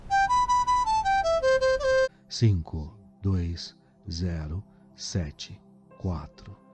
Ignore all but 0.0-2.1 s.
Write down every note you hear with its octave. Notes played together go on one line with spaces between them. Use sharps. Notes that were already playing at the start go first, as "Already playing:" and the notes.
G5
B5
B5
B5
A5
G5
E5
C5
C5
D5
C5